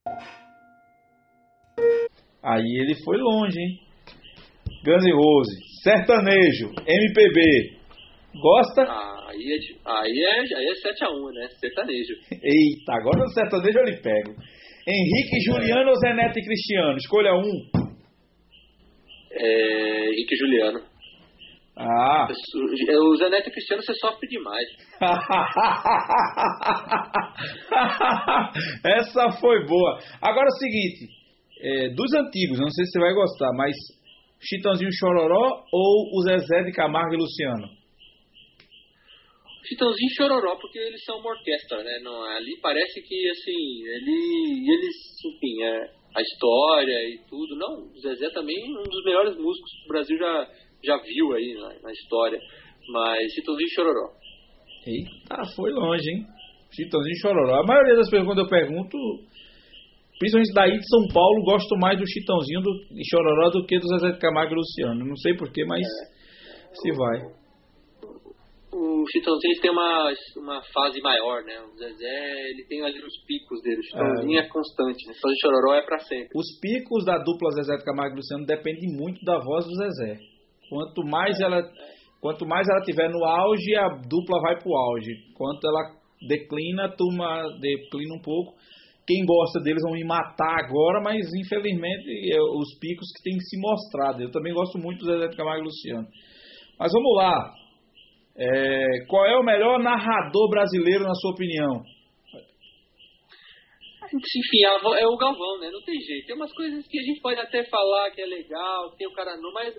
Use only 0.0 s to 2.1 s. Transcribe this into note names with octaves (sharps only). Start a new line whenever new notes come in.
F5
A#4